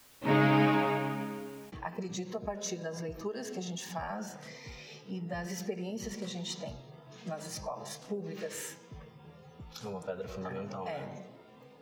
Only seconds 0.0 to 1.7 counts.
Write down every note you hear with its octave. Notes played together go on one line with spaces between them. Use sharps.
C#3 G#3 D#4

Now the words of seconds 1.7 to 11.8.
acredito a partir das leituras que a gente faz e das experiências que a gente tem nas escolas públicas. É uma pedra fundamental. É. Né?